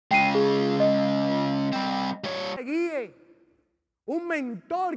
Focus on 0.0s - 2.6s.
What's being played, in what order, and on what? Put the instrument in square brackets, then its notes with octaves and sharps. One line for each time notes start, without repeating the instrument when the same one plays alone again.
[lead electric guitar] C#3 G#3 [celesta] G5 C7 D#7
[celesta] G#4
D#5
[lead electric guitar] G3 C4
G3 C#5